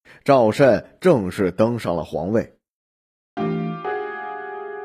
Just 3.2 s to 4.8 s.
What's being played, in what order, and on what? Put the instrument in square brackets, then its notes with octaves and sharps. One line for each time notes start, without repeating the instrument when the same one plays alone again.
[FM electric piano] E3 A3 D4 [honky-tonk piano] F4 G4
[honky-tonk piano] F#4 G#4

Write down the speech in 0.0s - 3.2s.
赵慎正式登上了皇位。